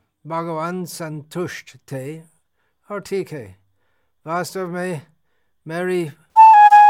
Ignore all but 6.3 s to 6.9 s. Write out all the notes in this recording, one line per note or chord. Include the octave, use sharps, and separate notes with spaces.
A5
G#5
G#5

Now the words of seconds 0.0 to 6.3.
भगवान संतुष्ट थे और ठीक है वास्तव में मेरी